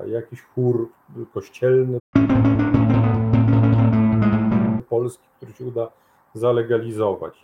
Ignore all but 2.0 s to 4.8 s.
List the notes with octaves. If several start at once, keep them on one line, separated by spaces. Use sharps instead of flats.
A2 C#4
C4
A2
C#4
A2 D4
A2 C#4
A2 C4
B3
A2
A2 C4
A2 C#4
C#4
A2
C4
A2 A3
A2
G#3
A2
B2 G3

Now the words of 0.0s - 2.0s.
jakiś chór kościelny